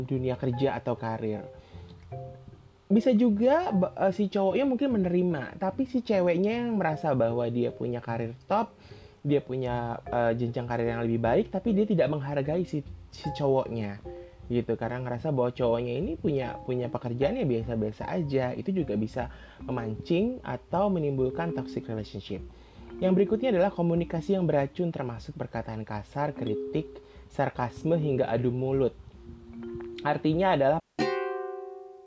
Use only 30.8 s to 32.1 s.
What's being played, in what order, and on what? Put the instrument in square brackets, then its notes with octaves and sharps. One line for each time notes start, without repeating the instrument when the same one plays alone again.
[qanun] F#4 G4 C5